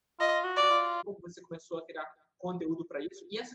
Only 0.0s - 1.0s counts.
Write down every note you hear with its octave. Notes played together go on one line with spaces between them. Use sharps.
F4 D#5
F#4
F#4 D5
F4